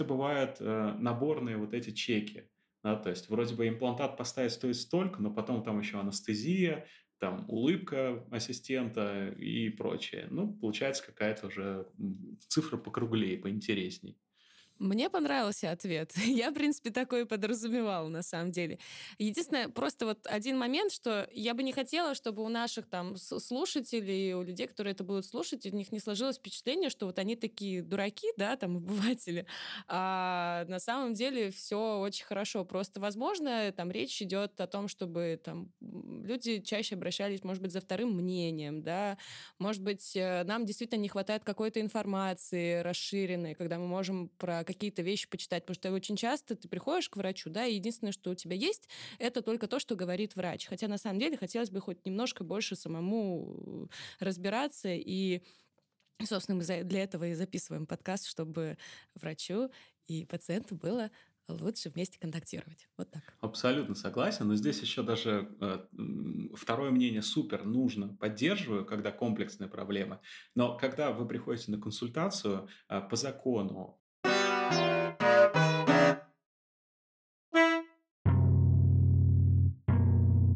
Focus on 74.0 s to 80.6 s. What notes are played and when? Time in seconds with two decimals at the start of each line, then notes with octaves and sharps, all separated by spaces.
74.24 G3 B3 F#4
74.69 E2 F4
75.20 A#2 G#3
75.54 D#3 B4
75.87 E2 C#3 D4
77.54 E4
78.25 F#2 C3 G3
79.88 F#2 B2 A#3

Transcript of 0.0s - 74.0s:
бывают э, наборные вот эти чеки. Да, то есть вроде бы имплантат поставить стоит столько, но потом там еще анестезия, там улыбка ассистента и прочее. Ну, получается какая-то уже цифра покруглее, поинтересней. Мне понравился ответ. Я, в принципе, такое подразумевала, на самом деле. Единственное, просто вот один момент, что я бы не хотела, чтобы у наших там слушателей, у людей, которые это будут слушать, у них не сложилось впечатление, что вот они такие дураки, да, там, обыватели. А на самом деле все очень хорошо. Просто, возможно, там речь идет о том, чтобы там люди чаще обращались, может быть, за вторым мнением, да, может быть, э, нам действительно не хватает какой-то информации расширенной, когда мы можем про какие-то вещи почитать, потому что очень часто ты приходишь к врачу, да, и единственное, что у тебя есть, это только то, что говорит врач. Хотя на самом деле хотелось бы хоть немножко больше самому разбираться и Собственно, мы для этого и записываем подкаст, чтобы врачу и пациенту было лучше вместе контактировать. Вот так. Абсолютно согласен, но здесь еще даже э, второе мнение супер нужно, поддерживаю, когда комплексные проблемы. Но когда вы приходите на консультацию, э, по закону